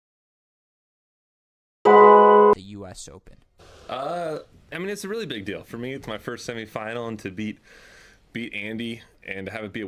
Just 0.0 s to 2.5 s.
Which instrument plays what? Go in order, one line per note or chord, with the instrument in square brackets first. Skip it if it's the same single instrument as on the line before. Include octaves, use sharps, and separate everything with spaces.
[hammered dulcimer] G#3 B4 C5 F#5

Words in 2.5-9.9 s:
the U.S. Open. Uh, I mean, it's a really big deal for me. It's my first semifinal, and to beat beat Andy and to have it be at